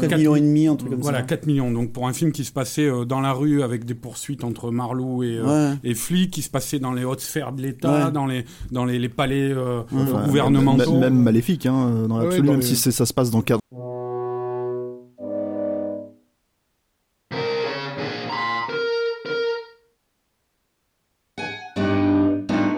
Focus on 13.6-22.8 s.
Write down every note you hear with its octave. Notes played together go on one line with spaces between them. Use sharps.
B2
G#2 B3 D5
C3 A#4
G#4 C#5
A#2 G#4
A#5 C6
A#4
A#4
F#5 G#5
G2 G3 B3 D4 D#4
G3 A3 B3 D4 D#4 F4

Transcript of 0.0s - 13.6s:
4 Quatre millions et demi, un truc comme voilà, ça. 4 millions. Donc pour un film qui se passait euh, dans la rue avec des poursuites entre Marlou et, euh, Ouais. et flics, qui se passait dans les hautes sphères de l'État, Ouais. dans les dans les, les palais euh, Enfin, gouvernementaux. Même, même maléfique, hein, dans l'absolu, même les- si c'est- ça se passe dans, quatre-